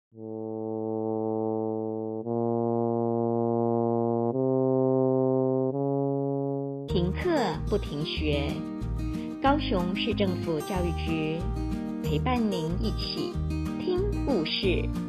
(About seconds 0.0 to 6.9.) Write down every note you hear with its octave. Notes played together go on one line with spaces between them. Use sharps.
A2
A#2
C3
C#3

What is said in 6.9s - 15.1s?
停课不停学，高雄市政府教育局陪伴您一起听故事、